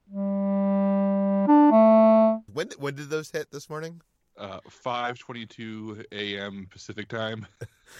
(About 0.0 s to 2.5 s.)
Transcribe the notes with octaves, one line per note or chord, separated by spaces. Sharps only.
G3
D4
A3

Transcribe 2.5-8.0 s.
When when did those hit this morning? Uh, five twenty two a.m. Pacific time.